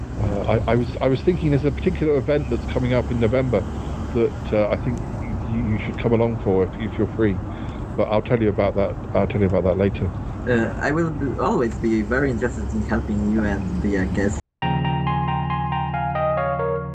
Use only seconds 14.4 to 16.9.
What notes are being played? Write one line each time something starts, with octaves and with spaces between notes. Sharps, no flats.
D#2 C#3 F3 G5 A#5
G5 A#5
G#5 C6
G5 A#5
G#5 C6
G5 A#5
F5 G#5
D#5 G5
C#5 F5
A#4 C#5